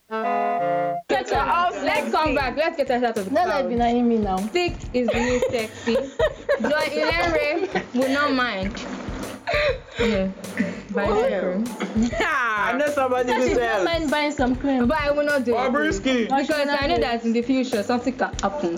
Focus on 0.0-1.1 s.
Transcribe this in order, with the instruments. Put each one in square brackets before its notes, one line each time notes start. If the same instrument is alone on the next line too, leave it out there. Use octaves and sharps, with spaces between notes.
[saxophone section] A3
[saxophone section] G#3 B3 [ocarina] F5
[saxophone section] D3 F3